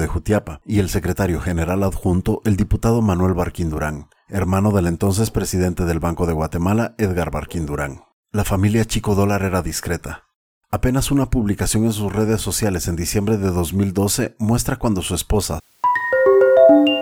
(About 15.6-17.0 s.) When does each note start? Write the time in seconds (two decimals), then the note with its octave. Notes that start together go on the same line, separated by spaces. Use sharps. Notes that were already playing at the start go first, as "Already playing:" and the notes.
15.84 B5
15.95 A#6
16.13 C5
16.26 G4
16.41 C5
16.57 E5
16.69 D4
16.87 F7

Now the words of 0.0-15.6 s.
de Jutiapa, y el secretario general adjunto el diputado Manuel Barquín Durán, hermano del entonces presidente del Banco de Guatemala, Edgar Barquín Durán. La familia Chico Dólar era discreta. Apenas una publicación en sus redes sociales en diciembre de 2012 muestra cuando su esposa,